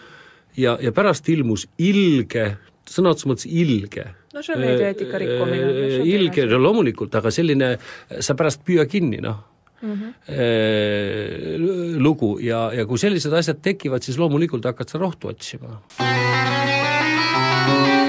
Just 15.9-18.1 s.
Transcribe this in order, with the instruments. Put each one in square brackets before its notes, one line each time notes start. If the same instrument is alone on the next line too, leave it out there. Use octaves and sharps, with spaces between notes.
[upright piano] B2 [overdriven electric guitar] C4
[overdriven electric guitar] B3
C4
C4
C#4
C#4
D4
D#4
E4
[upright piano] C3 [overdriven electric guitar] E4
[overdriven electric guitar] F#4
[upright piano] C#3 [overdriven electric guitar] F#4
[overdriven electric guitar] G4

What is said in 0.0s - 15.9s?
Ja, ja pärast ilmus ilge, sõna otseses mõttes ilge no see on meediaeetika rikkumine no,. ilge, no loomulikult, aga selline, sa pärast püüa kinni, noh mm -hmm. lugu ja, ja kui sellised asjad tekivad, siis loomulikult hakkad sa rohtu otsima.